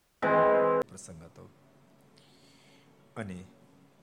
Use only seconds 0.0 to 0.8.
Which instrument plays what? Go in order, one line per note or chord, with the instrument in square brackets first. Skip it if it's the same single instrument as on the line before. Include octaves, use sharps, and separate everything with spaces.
[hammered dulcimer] E3 G#3 C4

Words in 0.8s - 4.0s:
પ્રસંગ હતો. અને